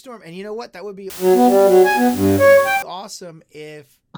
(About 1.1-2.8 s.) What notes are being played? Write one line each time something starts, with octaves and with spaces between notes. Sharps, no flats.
F#3
B3
G3
F#3
G#5
B3
G2
C#5
G5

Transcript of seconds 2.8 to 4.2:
awesome if